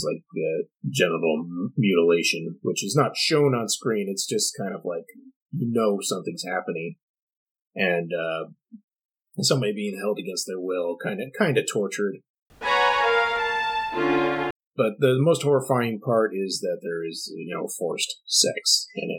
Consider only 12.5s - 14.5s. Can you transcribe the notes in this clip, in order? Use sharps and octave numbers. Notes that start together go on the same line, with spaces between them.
B4 C#5 F#5 G#5 A#5 B5
A#4 F5
A5
D3 C#4 F4